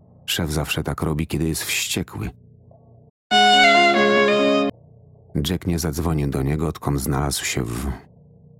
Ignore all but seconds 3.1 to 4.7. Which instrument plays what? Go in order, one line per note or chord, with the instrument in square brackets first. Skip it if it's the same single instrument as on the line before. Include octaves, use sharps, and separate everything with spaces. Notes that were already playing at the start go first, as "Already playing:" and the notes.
[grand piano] G#3 [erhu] F#5
[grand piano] C#4
[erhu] F5
[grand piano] F4
[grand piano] G#3 [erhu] C#5
[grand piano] G#3
[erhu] D#5
[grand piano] C#4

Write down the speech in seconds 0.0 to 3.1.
szef zawsze tak robi, kiedy jest wściekły.